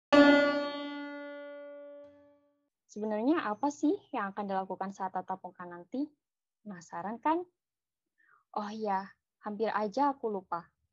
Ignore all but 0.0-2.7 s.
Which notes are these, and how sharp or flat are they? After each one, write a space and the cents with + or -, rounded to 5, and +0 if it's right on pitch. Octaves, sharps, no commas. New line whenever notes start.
D4 -35